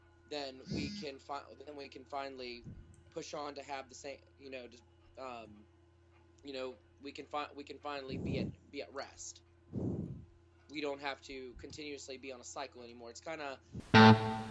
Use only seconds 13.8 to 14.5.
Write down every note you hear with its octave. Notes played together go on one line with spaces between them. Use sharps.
A2